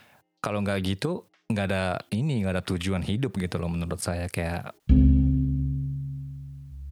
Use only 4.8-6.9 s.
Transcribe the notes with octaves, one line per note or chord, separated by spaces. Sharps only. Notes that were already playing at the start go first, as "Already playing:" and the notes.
C#2 C4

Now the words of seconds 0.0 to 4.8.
kalau nggak gitu nggak ada ini nggak ada tujuan hidup gitu loh menurut saya kayak